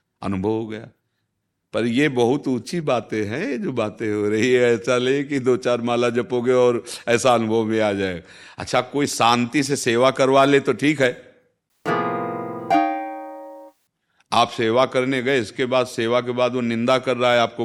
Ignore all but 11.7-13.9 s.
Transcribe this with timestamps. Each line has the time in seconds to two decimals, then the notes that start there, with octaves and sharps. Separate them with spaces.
11.86 A2 C3 F3 A#3 B3 G#4
12.70 D#4 C#5 F5 G5